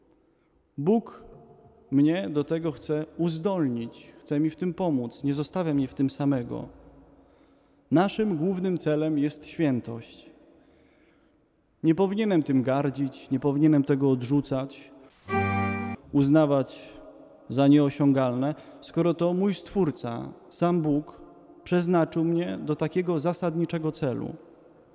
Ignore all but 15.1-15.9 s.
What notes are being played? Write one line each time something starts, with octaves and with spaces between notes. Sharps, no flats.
G2 G3 A#3 G4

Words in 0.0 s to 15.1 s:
Bóg mnie do tego chce uzdolnić, chce mi w tym pomóc, nie zostawia mnie w tym samego. Naszym głównym celem jest świętość. Nie powinienem tym gardzić, nie powinienem tego odrzucać,